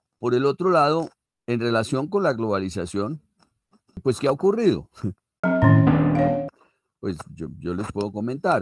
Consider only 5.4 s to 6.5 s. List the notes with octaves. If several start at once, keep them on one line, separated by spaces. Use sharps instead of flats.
F#3 C4
A2 D#3 C#4
D#1 B3 D4
C#5 F5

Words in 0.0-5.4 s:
por el otro lado, en relación con la globalización, pues ¿qué ha ocurrido?